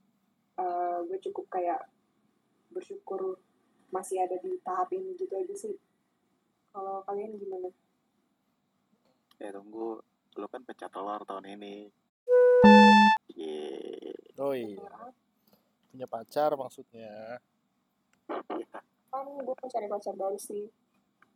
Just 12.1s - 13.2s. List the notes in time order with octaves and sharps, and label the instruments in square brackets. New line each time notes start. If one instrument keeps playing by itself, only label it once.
[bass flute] B4
[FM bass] G#3 [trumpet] A5